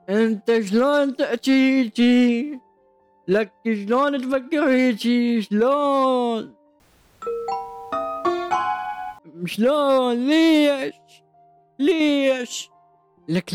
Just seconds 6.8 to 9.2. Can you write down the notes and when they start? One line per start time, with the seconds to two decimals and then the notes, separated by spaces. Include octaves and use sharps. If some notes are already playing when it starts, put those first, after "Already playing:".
7.22 A#4 E6
7.48 G5 B5
7.92 C#4 E5 D#6
8.25 F4 C#6
8.51 F#5 G#5 C6 C#6 E6